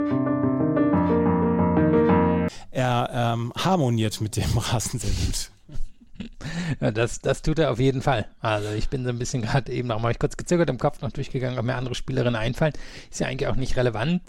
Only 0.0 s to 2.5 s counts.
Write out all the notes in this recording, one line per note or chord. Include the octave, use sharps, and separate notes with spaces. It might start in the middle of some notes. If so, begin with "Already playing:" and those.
Already playing: D4
C3
D4
C3
D#3
D4
F2
A#3
F2
A#3
F2
D#3
A#3
F2